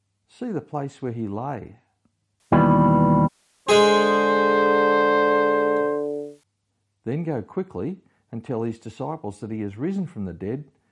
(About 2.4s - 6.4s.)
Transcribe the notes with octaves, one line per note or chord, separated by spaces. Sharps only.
D#2 B2 E3 G3
D3 G#3 G#4 C5